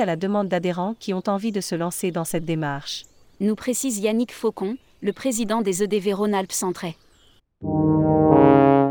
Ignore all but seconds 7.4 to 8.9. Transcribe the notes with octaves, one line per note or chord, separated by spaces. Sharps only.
D2 G2 D#3
C#3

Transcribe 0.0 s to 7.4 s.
la demande d'adhérents qui ont envie de se lancer dans cette démarche. Nous précise Yannick Faucon, le président des EDV Rhône-Alpes centré.